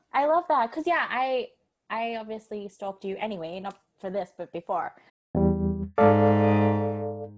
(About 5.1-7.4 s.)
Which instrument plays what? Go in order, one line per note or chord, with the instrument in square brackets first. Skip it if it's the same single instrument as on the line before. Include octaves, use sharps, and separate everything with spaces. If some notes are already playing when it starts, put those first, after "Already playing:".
[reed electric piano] E2 G3
[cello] G#2 [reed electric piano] A4 D5 F5